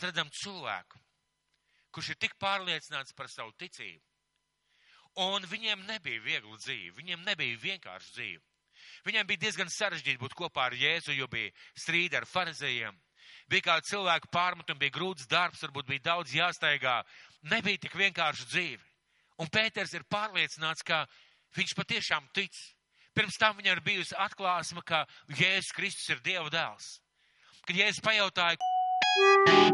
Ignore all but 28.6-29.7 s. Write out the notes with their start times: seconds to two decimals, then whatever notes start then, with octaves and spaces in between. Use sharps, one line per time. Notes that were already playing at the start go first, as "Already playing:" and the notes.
28.61 F#5
29.03 G#5
29.17 G4
29.47 E3 G#3 D4 F#4 G5